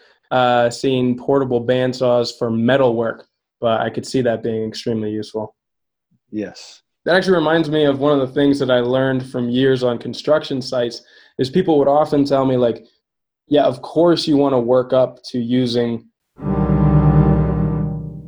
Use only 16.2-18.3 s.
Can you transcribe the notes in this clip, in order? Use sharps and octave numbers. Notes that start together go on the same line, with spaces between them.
C2 A#2 D3 D#3 F#3 G3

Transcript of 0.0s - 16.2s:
uh, seen portable bandsaws for metal work, but I could see that being extremely useful. Yes. That actually reminds me of one of the things that I learned from years on construction sites is people would often tell me like, yeah, of course you want to work up to using